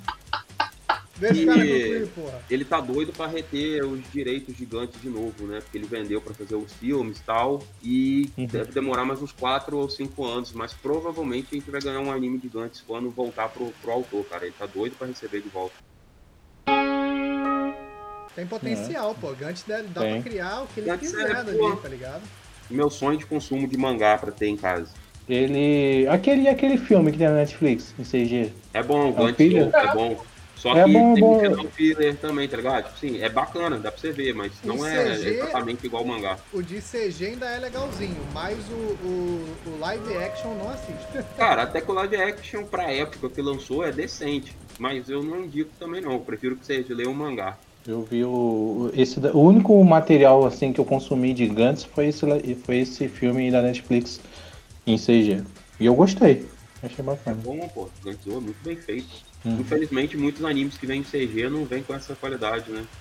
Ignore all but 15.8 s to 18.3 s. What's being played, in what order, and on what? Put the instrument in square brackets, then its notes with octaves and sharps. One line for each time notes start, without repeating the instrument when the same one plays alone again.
[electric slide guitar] C#4 [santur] G#4
[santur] D#5